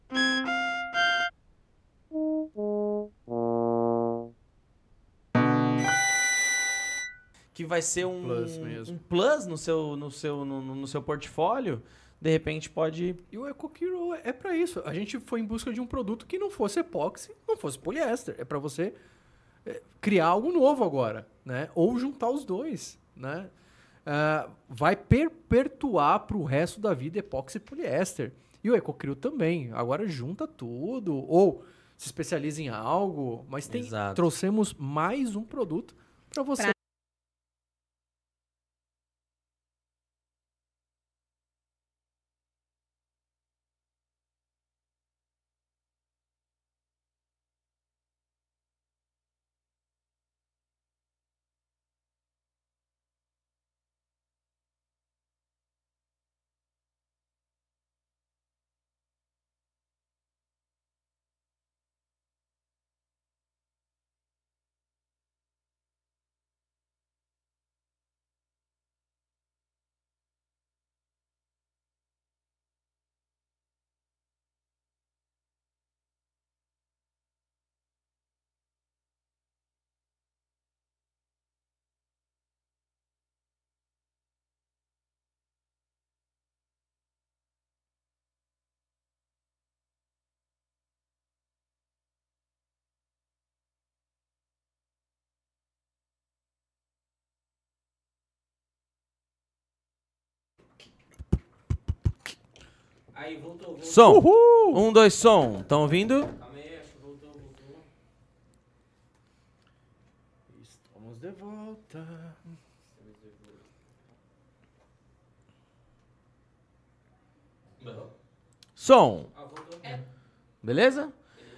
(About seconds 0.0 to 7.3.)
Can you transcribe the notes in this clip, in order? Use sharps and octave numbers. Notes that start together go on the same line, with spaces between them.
C4 G#6
F5
F5 G6
D#4
G#3
A#2
B2 D3
G5 F#6 B6